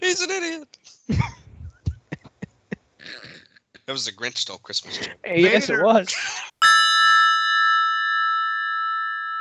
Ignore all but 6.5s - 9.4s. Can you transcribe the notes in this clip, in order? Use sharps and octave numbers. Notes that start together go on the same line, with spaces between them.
E6 G#6 A6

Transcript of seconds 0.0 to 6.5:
He's an idiot. that was a Grinch stole Christmas joke. yes, it was.